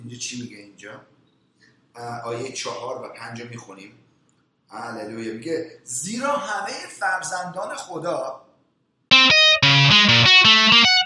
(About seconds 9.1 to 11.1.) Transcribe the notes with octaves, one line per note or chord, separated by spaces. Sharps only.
C4
D#5
C#3
G#3
A#2
F#4
A3
A#3
F#5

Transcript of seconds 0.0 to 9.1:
اینجا چی میگه اینجا؟ آیه چهار و پنج رو می‌خونیم. هللویا. میگه زیرا همه فرزندان خدا